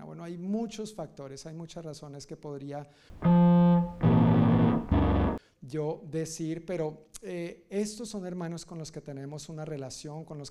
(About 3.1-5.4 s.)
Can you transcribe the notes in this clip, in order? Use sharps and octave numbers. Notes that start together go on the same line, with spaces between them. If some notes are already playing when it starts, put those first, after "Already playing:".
F3
G#1 A#2 E3
C#2 F#2 D4